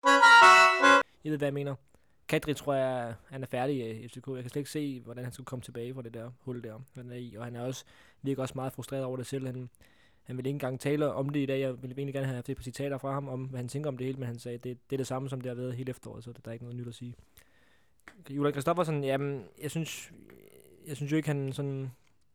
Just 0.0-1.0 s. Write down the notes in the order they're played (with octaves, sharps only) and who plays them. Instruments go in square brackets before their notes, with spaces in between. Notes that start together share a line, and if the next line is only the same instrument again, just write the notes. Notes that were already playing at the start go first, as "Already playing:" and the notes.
[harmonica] C#4 B4 B5
A#5 B5 F6
F#4 E5
C#4 B4 C5